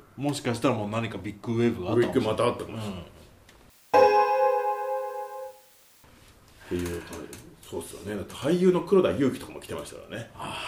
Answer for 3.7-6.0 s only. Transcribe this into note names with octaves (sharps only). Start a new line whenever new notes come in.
G#4 B4 C5 G#5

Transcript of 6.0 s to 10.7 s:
ていう感じそうっすよね。俳優の黒田裕樹とかも来てましたからね。